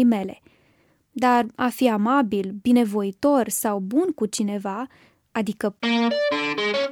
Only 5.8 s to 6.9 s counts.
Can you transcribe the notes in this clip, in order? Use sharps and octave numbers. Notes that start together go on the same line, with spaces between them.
A#3
D5
D3
G#3
C#4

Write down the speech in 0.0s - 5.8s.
mele– dar a fi amabil, binevoitor sau bun cu cineva, adică